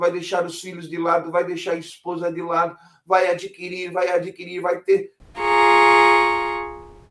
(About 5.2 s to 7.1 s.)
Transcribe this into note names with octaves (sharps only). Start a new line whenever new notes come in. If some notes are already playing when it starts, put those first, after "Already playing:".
F4 G#4 A#5 C#6